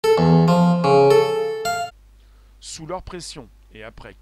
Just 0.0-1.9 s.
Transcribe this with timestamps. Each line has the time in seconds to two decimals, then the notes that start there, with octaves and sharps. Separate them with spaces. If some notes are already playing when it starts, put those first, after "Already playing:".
0.04 A4
0.18 E2
0.48 F3
0.84 C#3
1.11 A4
1.65 F5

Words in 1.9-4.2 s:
Sous leur pression et après